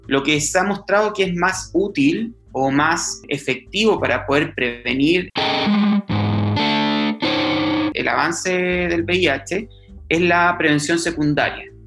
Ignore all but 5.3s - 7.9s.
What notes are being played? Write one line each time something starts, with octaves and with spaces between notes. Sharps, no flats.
C#4 G#4 A4 D#5 G5 A#5
G3 G#3
E2 G#2
A3 D4
D4 D#4 C5 C#5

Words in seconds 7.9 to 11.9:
el avance del VIH es la prevención secundaria.